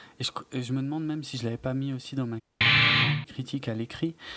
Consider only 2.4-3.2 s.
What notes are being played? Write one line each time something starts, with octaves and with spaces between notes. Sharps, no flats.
A#2 D3